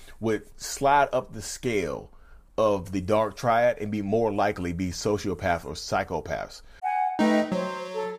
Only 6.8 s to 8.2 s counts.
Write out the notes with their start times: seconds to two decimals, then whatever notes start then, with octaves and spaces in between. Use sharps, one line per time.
6.82 F#5 G#5
7.19 A3 D#4 B4 D#5 G5
7.52 F#3 C5
7.93 A4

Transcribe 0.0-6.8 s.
would slide up the scale of the dark triad and be more likely be sociopaths or psychopaths.